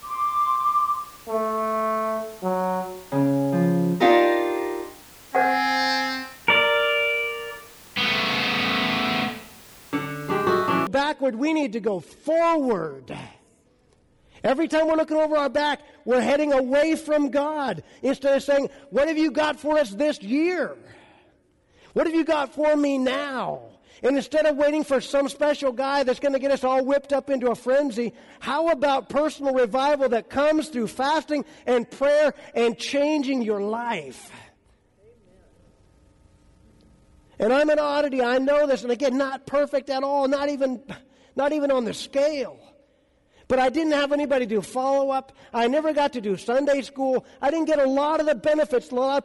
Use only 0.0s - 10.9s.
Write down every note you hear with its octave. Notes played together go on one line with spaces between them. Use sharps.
C6 D6
A3
F#3
C#3
F3
D4 D#4 F4 G4 A#4
C4 C5 F#5 G#5
A#4 D5
A3 B3
D3 F#5
G#3 D4 G4
F#4 A4 D#5 E5
E3 F#3 C#4 D4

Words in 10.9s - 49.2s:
backward. We need to go forward. Every time we're looking over our back, we're heading away from God instead of saying, What have you got for us this year? What have you got for me now? And instead of waiting for some special guy that's going to get us all whipped up into a frenzy, how about personal revival that comes through fasting and prayer and changing your life? And I'm an oddity. I know this. And again, not perfect at all. Not even, not even on the scale. But I didn't have anybody do follow up. I never got to do Sunday school. I didn't get a lot of the benefits a lot of